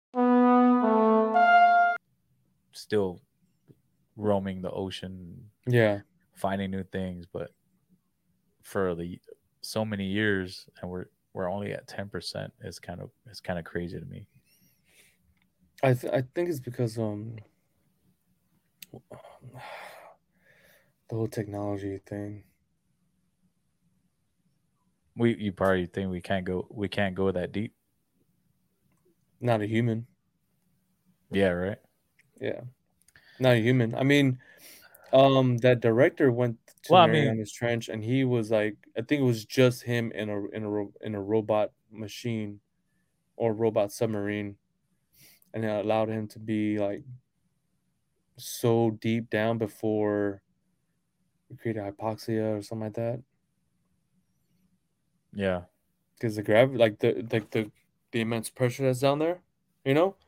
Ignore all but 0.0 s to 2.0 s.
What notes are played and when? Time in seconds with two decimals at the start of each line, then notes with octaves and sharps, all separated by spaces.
0.16 B3
0.83 A3
1.35 F5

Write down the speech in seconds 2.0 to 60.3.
still roaming the ocean, Yeah. finding new things, but for the so many years, and we're we're only at ten percent. Is kind of it's kind of crazy to me. I th- I think it's because um the whole technology thing. We you probably think we can't go we can't go that deep. Not a human. Yeah, right. Yeah. Not a human. I mean, um that director went to Well, I mean- Trench and he was like I think it was just him in a in a in a robot machine or robot submarine and it allowed him to be like so deep down before he created hypoxia or something like that. Yeah, because the gravity, like the like the the immense pressure that's down there, you know.